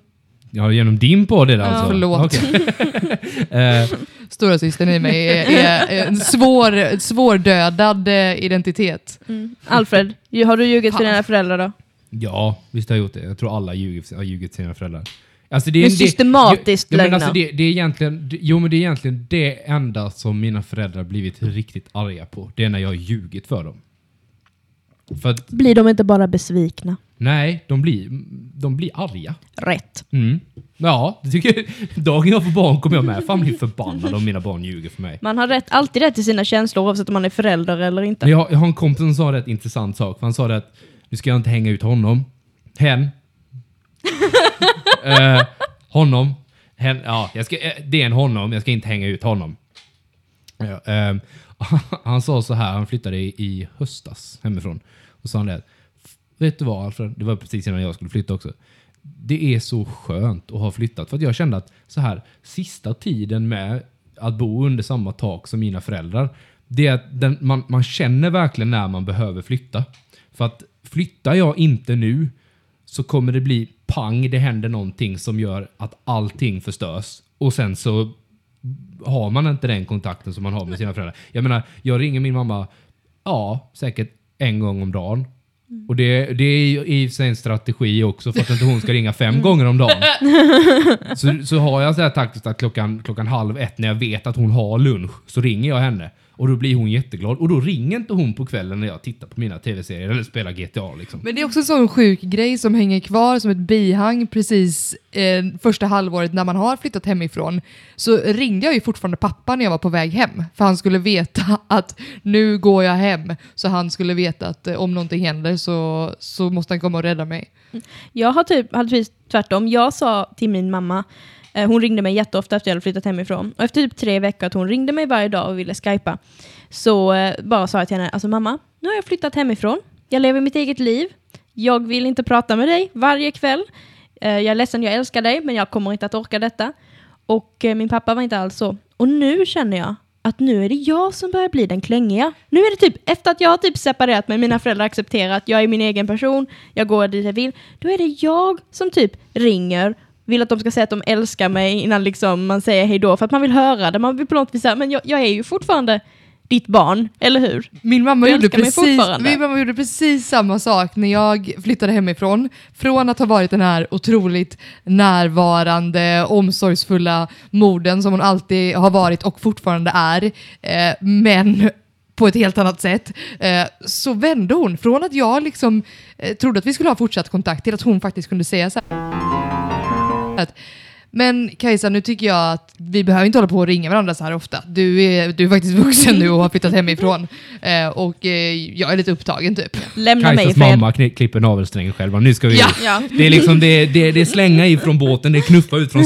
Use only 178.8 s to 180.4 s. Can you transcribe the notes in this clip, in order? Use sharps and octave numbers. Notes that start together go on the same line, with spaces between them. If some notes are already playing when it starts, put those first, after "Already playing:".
E3
F2
C6
C#3 B5
F2 B5
C2 A#5
C6
A#2
C6
A#2 B5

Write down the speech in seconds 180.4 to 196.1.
här att Men Kajsa, nu tycker jag att vi behöver inte hålla på och ringa varandra så här ofta. Du är, du är faktiskt vuxen nu och har flyttat hemifrån. Eh, och eh, jag är lite upptagen typ. Lämna mig i Kajsas fred. mamma klipper navelsträngen själva. Nu ska vi... Ja. Ja. Det är liksom det, det, det är slänga ifrån båten, det är knuffa ut från